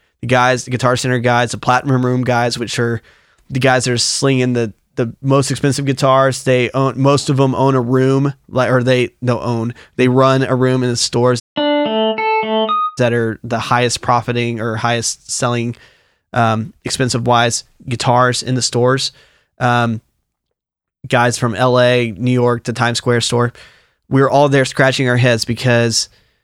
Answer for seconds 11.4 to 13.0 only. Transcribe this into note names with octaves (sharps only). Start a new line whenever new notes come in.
D4
A3
A4
A3
D#6